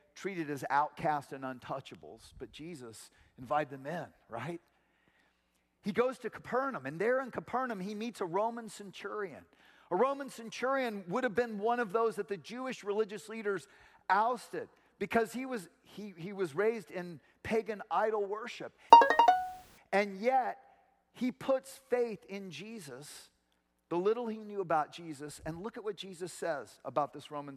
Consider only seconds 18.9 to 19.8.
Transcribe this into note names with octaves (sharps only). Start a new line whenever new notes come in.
A#5
C#5
D#5
A#5
F#5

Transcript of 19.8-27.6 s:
And yet, he puts faith in Jesus, the little he knew about Jesus, and look at what Jesus says about this Roman